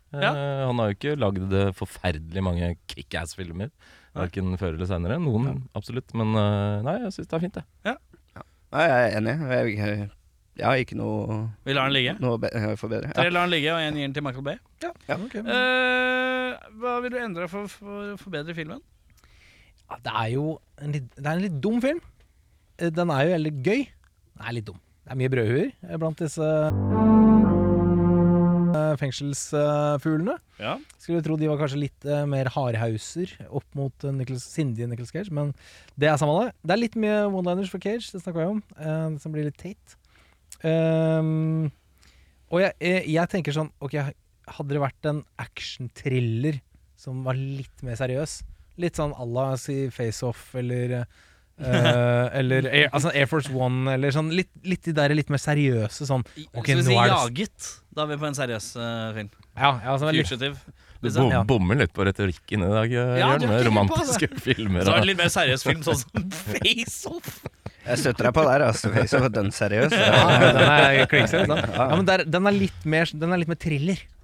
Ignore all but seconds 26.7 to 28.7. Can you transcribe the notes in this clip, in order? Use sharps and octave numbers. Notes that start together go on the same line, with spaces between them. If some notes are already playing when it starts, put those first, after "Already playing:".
Already playing: G1 G2
A3
F3